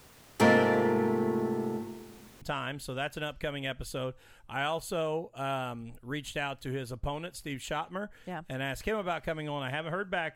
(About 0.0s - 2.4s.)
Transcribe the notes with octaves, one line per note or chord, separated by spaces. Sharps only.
G#2 C3 A3 A#3 F4 A#4